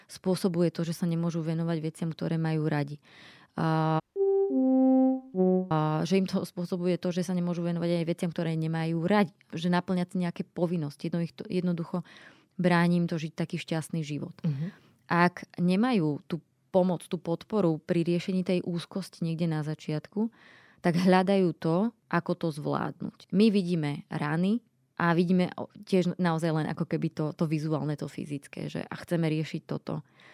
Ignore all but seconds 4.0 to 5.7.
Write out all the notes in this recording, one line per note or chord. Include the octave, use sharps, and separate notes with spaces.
G4
C4
F#3